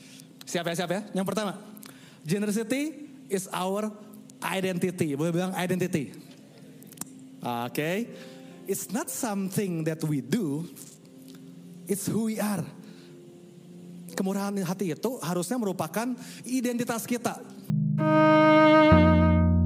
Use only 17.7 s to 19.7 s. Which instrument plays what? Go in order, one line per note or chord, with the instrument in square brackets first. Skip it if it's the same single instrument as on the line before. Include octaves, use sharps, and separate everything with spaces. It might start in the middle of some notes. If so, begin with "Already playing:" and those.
Already playing: [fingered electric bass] C3 D#3 G#3
[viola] D#4
[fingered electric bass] F2 F3 A#3